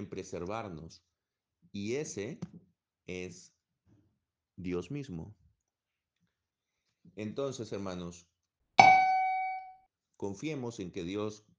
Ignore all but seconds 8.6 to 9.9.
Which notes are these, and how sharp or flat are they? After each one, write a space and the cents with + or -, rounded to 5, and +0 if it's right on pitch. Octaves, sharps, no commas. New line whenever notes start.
F#5 +35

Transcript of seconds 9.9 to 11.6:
confiemos en que Dios